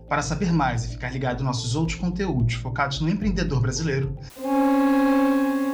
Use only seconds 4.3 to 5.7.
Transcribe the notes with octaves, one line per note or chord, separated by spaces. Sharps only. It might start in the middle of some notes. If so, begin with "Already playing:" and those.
C4 C#4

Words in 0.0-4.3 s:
Para saber mais e ficar ligado em nossos outros conteúdos focados no empreendedor brasileiro,